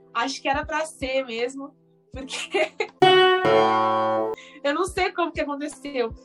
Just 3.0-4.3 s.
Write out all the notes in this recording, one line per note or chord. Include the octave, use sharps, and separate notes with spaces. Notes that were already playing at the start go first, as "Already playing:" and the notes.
F#4
A2